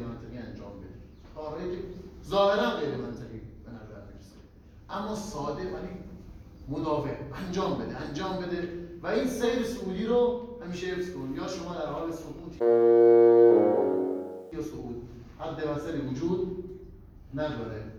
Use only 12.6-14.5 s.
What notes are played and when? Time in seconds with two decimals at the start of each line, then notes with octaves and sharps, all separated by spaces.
12.61 A#2
13.52 G#2
13.74 F#2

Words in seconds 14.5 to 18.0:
یا صعود. حد وصل وجود نداره.